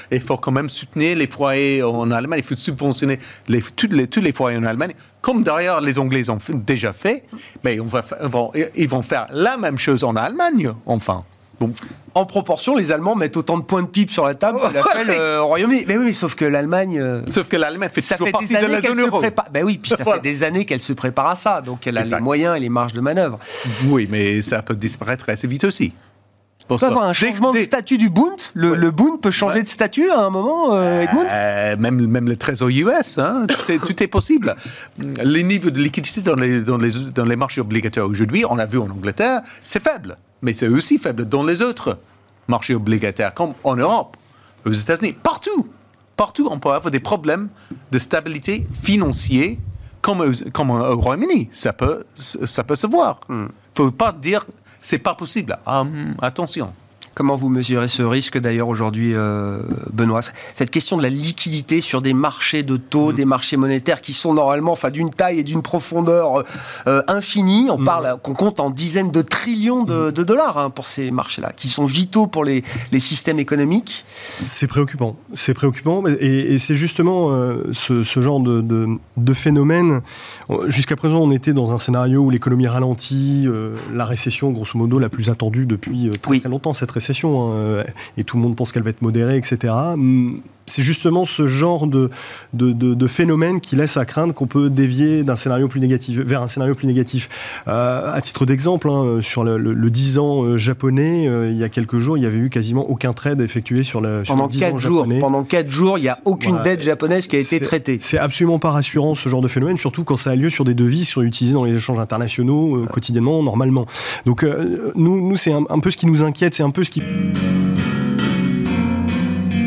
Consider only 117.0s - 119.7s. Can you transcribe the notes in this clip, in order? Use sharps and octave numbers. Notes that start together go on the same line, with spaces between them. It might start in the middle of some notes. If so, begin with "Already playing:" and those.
Already playing: F#1 F#2 D#3 G#3
F#1 F#2 D#3 F#3
C#2 B2 G#3 B3
C#2 B2 F#3 C#4
F1 F2 F3 A#3
F#2 F3 B3
D#3 A#3